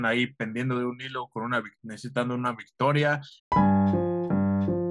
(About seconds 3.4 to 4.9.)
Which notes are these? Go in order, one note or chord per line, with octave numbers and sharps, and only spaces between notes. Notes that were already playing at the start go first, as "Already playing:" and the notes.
B5
G2 G#5
F3
G2
F3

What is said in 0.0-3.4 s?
ahí pendiendo de un hilo con una, necesitando una victoria.